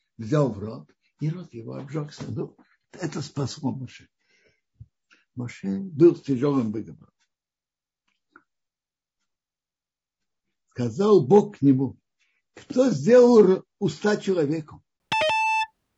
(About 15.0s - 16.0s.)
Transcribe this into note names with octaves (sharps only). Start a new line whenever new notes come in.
A5
D#5
A5